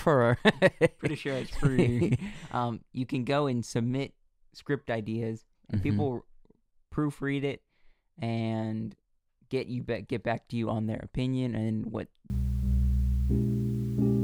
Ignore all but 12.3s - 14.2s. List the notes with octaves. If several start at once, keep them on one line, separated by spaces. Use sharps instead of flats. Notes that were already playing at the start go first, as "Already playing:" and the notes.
Already playing: C2 B2 G3
C2 B2 G3
B2 G#3 C#4 E4 G4
B2 G#3 C#4 E4 G4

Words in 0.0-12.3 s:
sure. pretty sure it's free. um, you can go and submit script ideas, and Mhm. people proofread it and get you back get back to you on their opinion and what